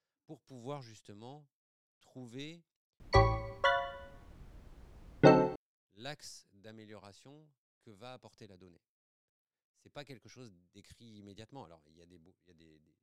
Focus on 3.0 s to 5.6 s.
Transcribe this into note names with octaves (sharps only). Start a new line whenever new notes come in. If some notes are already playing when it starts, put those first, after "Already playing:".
A1 G4 C#5 B5 C#7
C#5 F5 B5 F#6 A6
D3 F#3 C4 D#4 A4